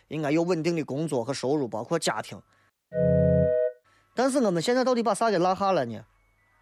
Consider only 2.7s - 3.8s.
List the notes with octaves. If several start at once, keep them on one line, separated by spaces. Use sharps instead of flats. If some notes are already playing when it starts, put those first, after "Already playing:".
F2 C#3 F3 B4 D#5